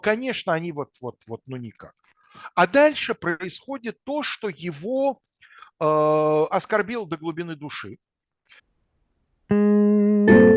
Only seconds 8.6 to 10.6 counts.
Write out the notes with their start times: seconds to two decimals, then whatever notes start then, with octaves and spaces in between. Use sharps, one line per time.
9.51 G#3
10.28 G2 A#2 C4 A4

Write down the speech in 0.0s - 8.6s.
конечно, они вот, вот, вот, ну никак. А дальше происходит то, что его э, оскорбило до глубины души.